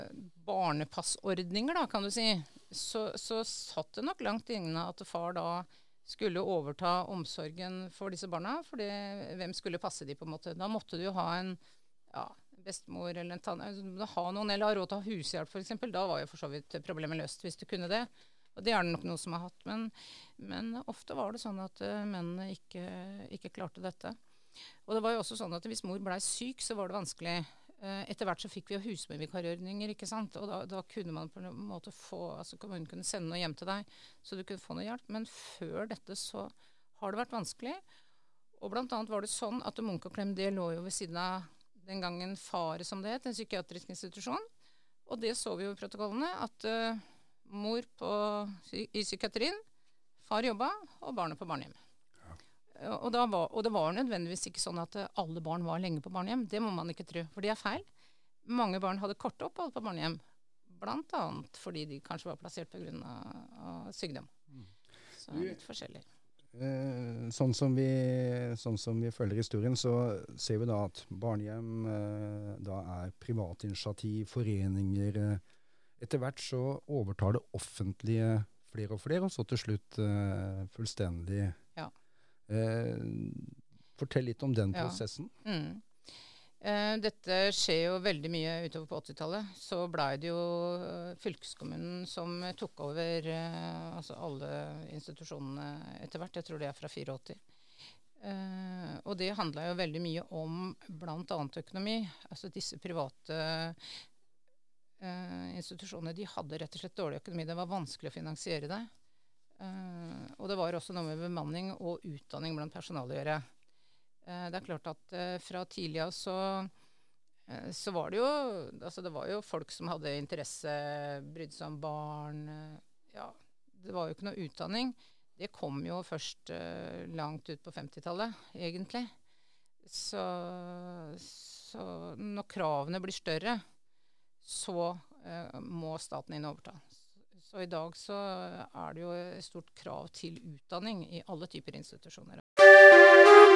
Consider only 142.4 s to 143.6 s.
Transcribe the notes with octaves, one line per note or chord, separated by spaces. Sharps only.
G4 D5
F4
G4 G#4